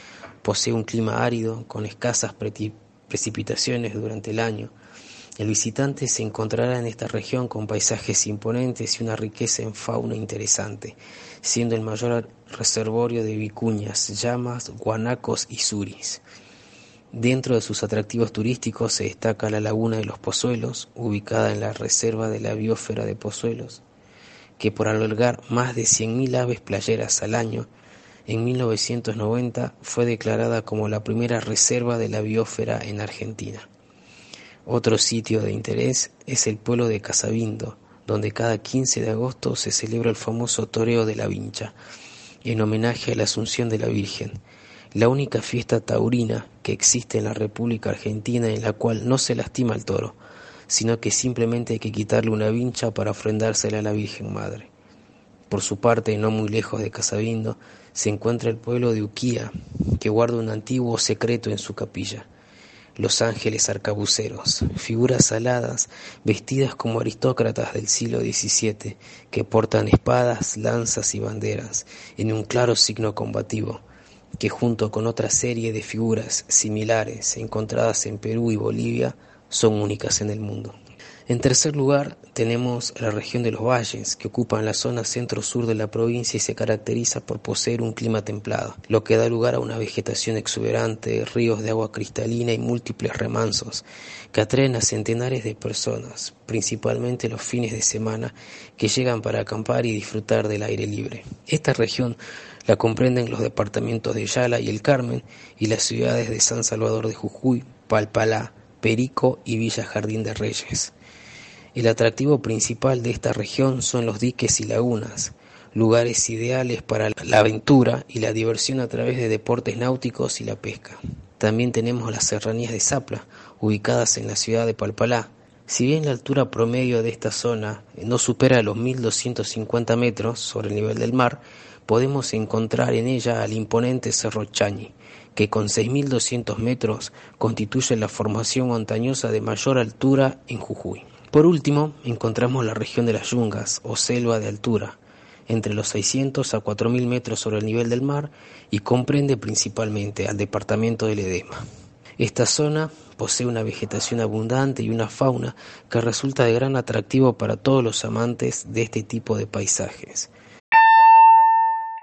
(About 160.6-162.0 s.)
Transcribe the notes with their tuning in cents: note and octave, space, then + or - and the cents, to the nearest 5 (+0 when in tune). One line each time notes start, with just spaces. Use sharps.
A5 +35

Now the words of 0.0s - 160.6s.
Posee un clima árido con escasas precipitaciones durante el año. El visitante se encontrará en esta región con paisajes imponentes y una riqueza en fauna interesante, siendo el mayor reservorio de vicuñas, llamas, guanacos y suris. Dentro de sus atractivos turísticos se destaca la Laguna de los Pozuelos, ubicada en la Reserva de la Biosfera de Pozuelos, que por albergar más de 100.000 aves playeras al año, en 1990 fue declarada como la primera reserva de la biosfera en Argentina. Otro sitio de interés es el pueblo de Casabindo, donde cada 15 de agosto se celebra el famoso toreo de la vincha, en homenaje a la Asunción de la Virgen, la única fiesta taurina que existe en la República Argentina en la cual no se lastima al toro, sino que simplemente hay que quitarle una vincha para ofrendársela a la Virgen Madre. Por su parte, no muy lejos de Casabindo, se encuentra el pueblo de Uquía, que guarda un antiguo secreto en su capilla. Los ángeles arcabuceros, figuras aladas, vestidas como aristócratas del siglo XVII, que portan espadas, lanzas y banderas, en un claro signo combativo, que junto con otra serie de figuras similares encontradas en Perú y Bolivia, son únicas en el mundo. En tercer lugar, tenemos la región de los valles, que ocupan la zona centro-sur de la provincia y se caracteriza por poseer un clima templado, lo que da lugar a una vegetación exuberante, ríos de agua cristalina y múltiples remansos, que atraen a centenares de personas, principalmente los fines de semana, que llegan para acampar y disfrutar del aire libre. Esta región la comprenden los departamentos de Yala y El Carmen y las ciudades de San Salvador de Jujuy, Palpalá, Perico y Villa Jardín de Reyes. El atractivo principal de esta región son los diques y lagunas, lugares ideales para la aventura y la diversión a través de deportes náuticos y la pesca. También tenemos las serranías de Zapla, ubicadas en la ciudad de Palpalá. Si bien la altura promedio de esta zona no supera los 1250 metros sobre el nivel del mar, podemos encontrar en ella al imponente Cerro Chañi, que con 6.200 metros constituye la formación montañosa de mayor altura en Jujuy. Por último, encontramos la región de las yungas o selva de altura, entre los 600 a 4.000 metros sobre el nivel del mar y comprende principalmente al departamento del Edema. Esta zona posee una vegetación abundante y una fauna que resulta de gran atractivo para todos los amantes de este tipo de paisajes.